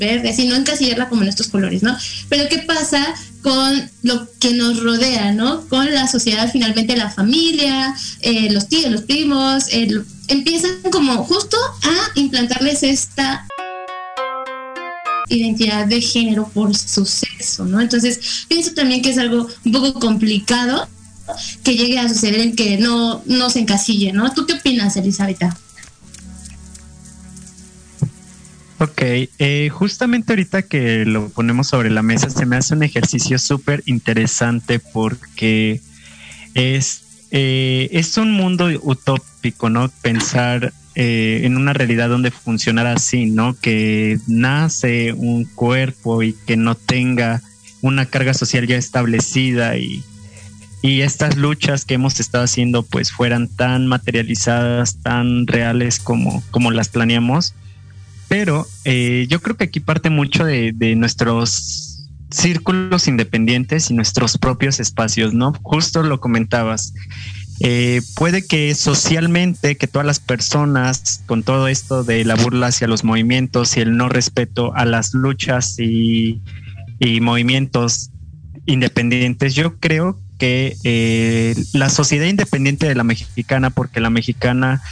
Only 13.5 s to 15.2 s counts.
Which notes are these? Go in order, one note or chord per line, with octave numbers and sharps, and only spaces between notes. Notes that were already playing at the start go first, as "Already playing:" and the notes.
Already playing: C#5
F#4
F#4
C4
C4
F4
A#3 D#5 D#6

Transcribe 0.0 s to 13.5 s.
verde, así, no encasillarla como en estos colores, ¿no? Pero ¿qué pasa con lo que nos rodea, ¿no? Con la sociedad, finalmente la familia, eh, los tíos, los primos, empiezan como justo a implantarles esta